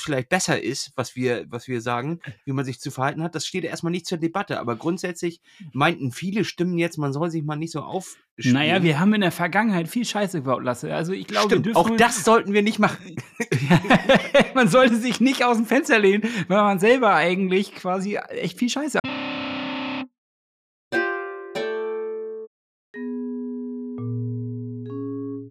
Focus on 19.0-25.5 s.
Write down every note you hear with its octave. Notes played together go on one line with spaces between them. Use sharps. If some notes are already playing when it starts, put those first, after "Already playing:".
C4 D4
F4 G4 C5 D5
A3 A4 D5 G5
B3 G#4 A#6
A#2
C#4 G#4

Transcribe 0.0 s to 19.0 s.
vielleicht besser ist, was wir, was wir sagen, wie man sich zu verhalten hat, das steht erstmal nicht zur Debatte. Aber grundsätzlich meinten viele Stimmen jetzt, man soll sich mal nicht so auf. Naja, wir haben in der Vergangenheit viel Scheiße gebaut, Lasse. Also ich glaube, Stimmt, auch das sollten wir nicht machen. man sollte sich nicht aus dem Fenster lehnen, weil man selber eigentlich quasi echt viel Scheiße